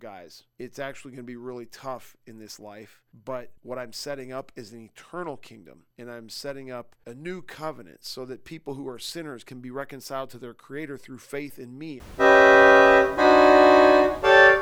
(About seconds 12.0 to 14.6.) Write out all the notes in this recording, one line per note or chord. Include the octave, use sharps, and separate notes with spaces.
C#4 G4 B4 D#5 E5
D4 D#4 F#4 C5 G#5 B5
G4 A4 C#5 D5 F5 A5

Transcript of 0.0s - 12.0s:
guys. It's actually going to be really tough in this life, but what I'm setting up is an eternal kingdom, and I'm setting up a new covenant so that people who are sinners can be reconciled to their Creator through faith in me.